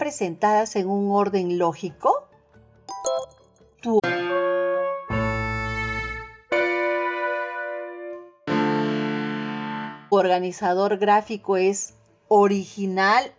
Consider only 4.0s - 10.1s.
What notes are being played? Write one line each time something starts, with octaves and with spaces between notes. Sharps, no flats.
F3
C#5
A#1 A2 A4 C#5
F4 B4 D5 C#7
D3 F3 A3